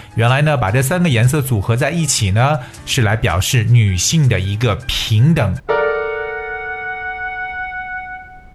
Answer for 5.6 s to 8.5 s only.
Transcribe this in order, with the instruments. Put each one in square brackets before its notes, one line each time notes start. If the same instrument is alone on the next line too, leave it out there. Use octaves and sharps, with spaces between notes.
[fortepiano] A4 A#4 D5 [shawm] F#5